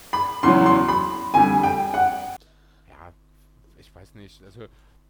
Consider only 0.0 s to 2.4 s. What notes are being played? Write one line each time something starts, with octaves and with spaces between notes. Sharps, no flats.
B5
E2 C#3 F#3 C6
C6
B5
F2 D3 G3 G#5
G5
F#5